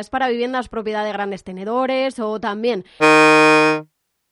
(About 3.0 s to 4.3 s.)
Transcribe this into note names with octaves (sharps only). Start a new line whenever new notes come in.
D#3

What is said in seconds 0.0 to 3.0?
¿Es para viviendas propiedad de grandes tenedores o también